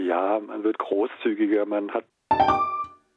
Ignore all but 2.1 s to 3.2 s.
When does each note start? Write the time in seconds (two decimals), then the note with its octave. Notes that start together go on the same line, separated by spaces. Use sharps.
2.31 A5
2.40 G5
2.48 D6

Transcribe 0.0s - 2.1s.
ja, man wird großzügiger, man hat